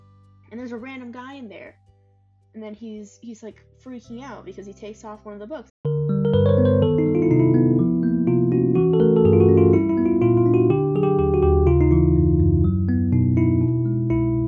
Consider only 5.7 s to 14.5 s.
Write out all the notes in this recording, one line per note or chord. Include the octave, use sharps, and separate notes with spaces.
D3 A#4
G3
A#4
G2 B4
C#5
C5
B3
C5
D#3 A4
D#4
G3
F4
E4
C3 D#4
E4
B3
F3
A#3
C3 F4
C#4 F#4
E3 F#4
A4
A3 A#4
A4
G2 G#4
F4
F#4
C#4
F4
G3 E4
E4
B3
F4
A#2 F4
F4
D4
F#4
D3 G4
F#3 G#4
G4
D#2 G4
F#4
D#2 G4
C#3 F4
D#4
E3 E4
F#2
F#2
F#3
B3
B2 D#4
D#4 E4
B2
G#3
C2 E4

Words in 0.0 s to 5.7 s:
And there's a random guy in there and then he's he's like freaking out because he takes off one of the books